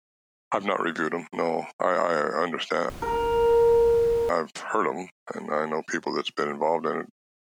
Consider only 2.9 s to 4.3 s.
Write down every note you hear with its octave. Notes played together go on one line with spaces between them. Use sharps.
A#4